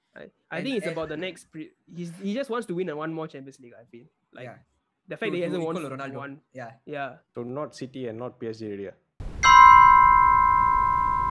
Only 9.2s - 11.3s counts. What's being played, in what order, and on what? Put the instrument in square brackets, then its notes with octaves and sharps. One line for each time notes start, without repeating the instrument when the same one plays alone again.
[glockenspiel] B5 C6 E6 G6 C7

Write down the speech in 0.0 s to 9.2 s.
I, I And- think it's and- about the next. Pre- he's he just wants to win a one more Champions League. I feel like yeah. the fact To- that he hasn't won Ronaldo. one. Yeah. Yeah, So not City and not PSG area.